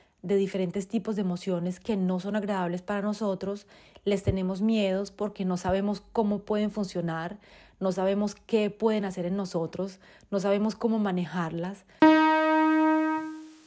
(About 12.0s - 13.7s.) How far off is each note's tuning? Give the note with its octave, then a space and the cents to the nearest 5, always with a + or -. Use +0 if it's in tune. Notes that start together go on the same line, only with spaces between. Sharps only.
D#4 +10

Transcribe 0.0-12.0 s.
de diferentes tipos de emociones que no son agradables para nosotros. Les tenemos miedos porque no sabemos cómo pueden funcionar, no sabemos qué pueden hacer en nosotros, no sabemos cómo manejarlas,